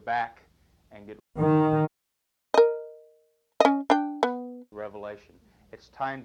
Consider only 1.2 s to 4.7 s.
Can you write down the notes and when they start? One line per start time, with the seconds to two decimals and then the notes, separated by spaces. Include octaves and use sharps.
1.40 D#3
2.54 A#4 D#5
3.60 C#4 D#5
3.90 D4 G5
4.23 B3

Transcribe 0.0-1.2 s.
back and get